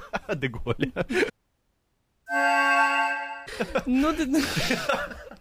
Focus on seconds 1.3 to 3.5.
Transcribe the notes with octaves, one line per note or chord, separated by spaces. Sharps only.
C#4 F5 A5 G6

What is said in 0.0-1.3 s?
Деголя.